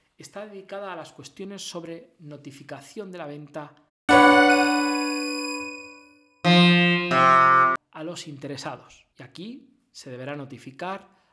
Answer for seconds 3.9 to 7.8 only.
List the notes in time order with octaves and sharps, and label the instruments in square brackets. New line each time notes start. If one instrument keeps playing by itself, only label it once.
[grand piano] D4 B4 C#5 [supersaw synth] F#5
[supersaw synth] D#7
[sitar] F3
C3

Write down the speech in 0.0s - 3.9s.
está dedicada a las cuestiones sobre notificación de la venta